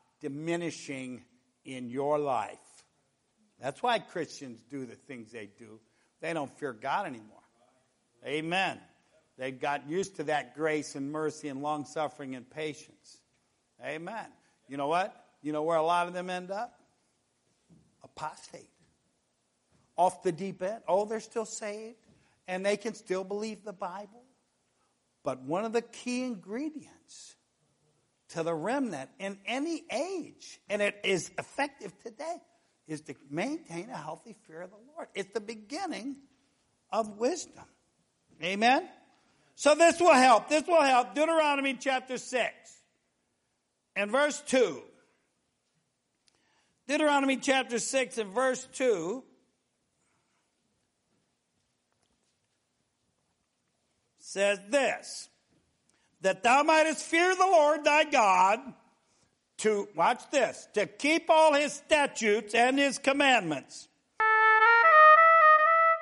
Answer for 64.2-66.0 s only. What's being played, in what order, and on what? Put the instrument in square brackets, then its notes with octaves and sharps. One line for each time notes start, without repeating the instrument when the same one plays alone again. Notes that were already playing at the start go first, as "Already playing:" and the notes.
Already playing: [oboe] A4
A4
A#4
E5
D#5
E5
D#5
D#5
E5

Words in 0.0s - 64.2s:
diminishing in your life. That's why Christians do the things they do. They don't fear God anymore. Amen. They've got used to that grace and mercy and long suffering and patience. Amen. You know what? You know where a lot of them end up? Apostate. Off the deep end. Oh, they're still saved and they can still believe the Bible. But one of the key ingredients to the remnant in any age, and it is effective today, is to maintain a healthy fear of the Lord. It's the beginning of wisdom. Amen? So this will help. This will help. Deuteronomy chapter 6 and verse 2. Deuteronomy chapter 6 and verse 2 says this, that thou mightest fear the Lord thy God to, watch this, to keep all his statutes and his commandments,